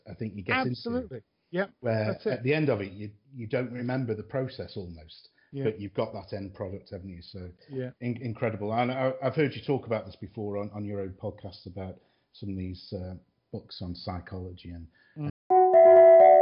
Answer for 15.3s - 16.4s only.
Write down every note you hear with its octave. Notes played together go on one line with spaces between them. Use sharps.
F#4 F#5
E5
F#4
E5
D5 F#5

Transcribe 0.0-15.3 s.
I think you get into Absolutely. Yep. where That's it. at the end of it you you don't remember the process almost, Yeah. but you've got that end product, haven't you? So Yeah. in, incredible. And I, I've heard you talk about this before on, on your own podcast about some of these uh, books on psychology and, Mm.